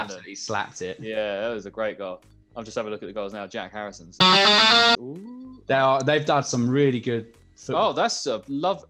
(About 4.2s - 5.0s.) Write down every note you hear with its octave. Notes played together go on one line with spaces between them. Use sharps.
F#3
G3
G#3
A3
A#3